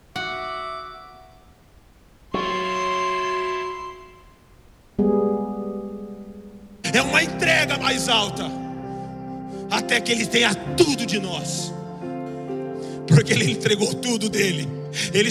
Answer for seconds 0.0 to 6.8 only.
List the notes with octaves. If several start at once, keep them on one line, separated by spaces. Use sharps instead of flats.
F#4 E5 F#5 D6
F#3 E4 F4 C6 C#6
G3 G#3 B3 G#4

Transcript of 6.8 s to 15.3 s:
é uma entrega mais alta, até que Ele tenha tudo de nós, porque Ele entregou tudo dele, Ele